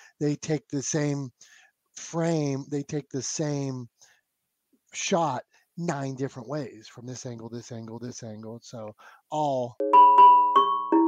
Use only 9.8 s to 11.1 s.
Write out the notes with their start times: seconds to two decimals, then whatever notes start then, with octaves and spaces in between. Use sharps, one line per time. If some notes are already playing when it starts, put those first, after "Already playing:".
Already playing: D#4 G#4 C#5
9.93 B5
10.18 B5
10.56 C#6
10.92 E4